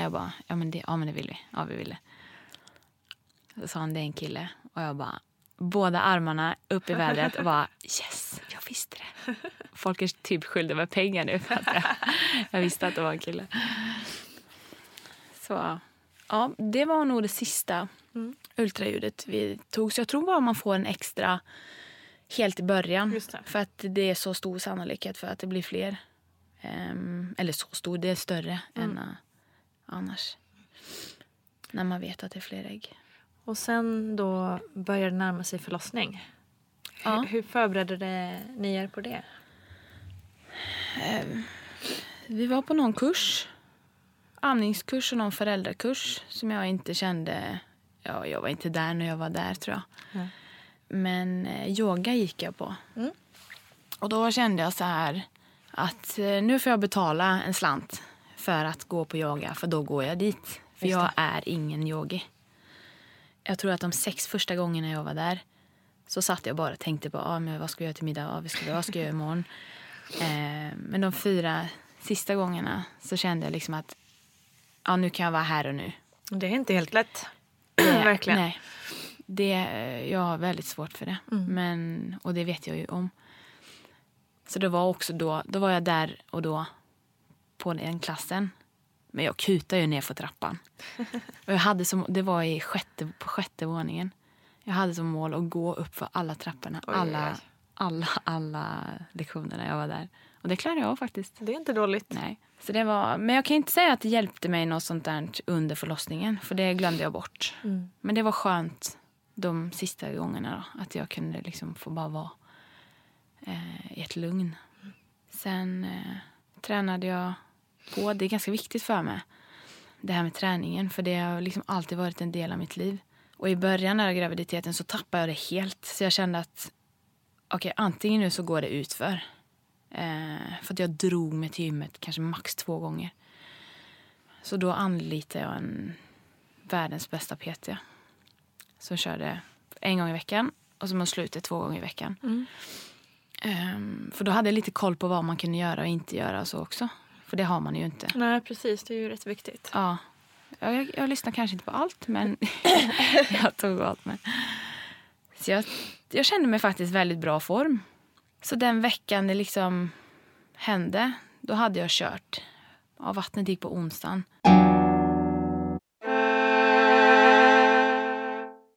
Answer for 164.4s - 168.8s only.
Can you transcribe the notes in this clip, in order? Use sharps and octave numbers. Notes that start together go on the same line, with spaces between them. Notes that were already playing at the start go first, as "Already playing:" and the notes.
E2 F#3 D4 F4 G5 G#5
A3 C4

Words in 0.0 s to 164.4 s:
Jag bara, ja men det, ja, men det vill vi. Ja, vi vill det. Så sa han, det är en kille. Och jag bara, båda armarna upp i vädret och bara, yes, jag visste det. Folk är typ skyldiga med pengar nu för att jag, visste att det var en kille. Så ja, det var nog det sista ultraljudet vi tog. Så jag tror bara man får en extra helt i början. För att det är så stor sannolikhet för att det blir fler. Ehm, eller så stor, det är större än uh, annars. När man vet att det är fler ägg. Och sen då började det närma sig förlossning. Ja. Hur, hur förberedde ni er på det? Vi var på någon kurs. Amningskurs och någon föräldrakurs som jag inte kände... Ja, jag var inte där när jag var där, tror jag. Men eh, yoga gick jag på. Och då kände jag så här att eh, nu får jag betala en slant för att gå på yoga, för då går jag dit. För jag är ingen yogi. Jag tror att de sex första gångerna jag var där så satt jag bara och tänkte på ah, men vad ska jag göra till middag, ah, vad, ska, vad ska jag göra imorgon. Eh, men de fyra sista gångerna så kände jag liksom att ja, nu kan jag vara här och nu. Det är inte helt lätt. Verkligen. Nej. Det, jag har väldigt svårt för det. Men, och det vet jag ju om. Så det var också då, då var jag där och då på den klassen. Men jag kutade ju ner för trappan. Och jag hade som, det var i sjätte, på sjätte våningen. Jag hade som mål att gå upp för alla trapporna. Oj, alla, oj. alla, alla lektionerna jag var där. Och det klarade jag av faktiskt. Det är inte dåligt. Nej. Så det var, men jag kan inte säga att det hjälpte mig något sånt där under förlossningen. För det glömde jag bort. Men det var skönt de sista gångerna då, att jag kunde liksom få bara vara eh, i ett lugn. Sen eh, tränade jag på. Det är ganska viktigt för mig, det här med träningen. För det har liksom alltid varit en del av mitt liv. Och i början av graviditeten så tappade jag det helt. Så jag kände att okej, antingen nu så går det utför. Eh, för att jag drog mig till gymmet kanske max två gånger. Så då anlitade jag en världens bästa PT. Som körde en gång i veckan och så mot slutet två gånger i veckan. Ehm, för då hade jag lite koll på vad man kunde göra och inte göra och så också. För det har man ju inte. Nej, precis. Det är ju rätt viktigt. Ja. Jag, jag, lyssnar kanske inte på allt, men jag tog åt mig. Så jag, jag kände mig faktiskt väldigt bra form. Så den veckan det liksom hände, då hade jag kört. Ja, vattnet gick på onsdagen.